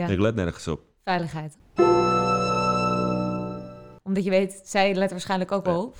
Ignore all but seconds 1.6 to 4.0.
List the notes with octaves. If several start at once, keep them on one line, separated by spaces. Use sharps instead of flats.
B1 D3 F4 G4 B4 A5 E6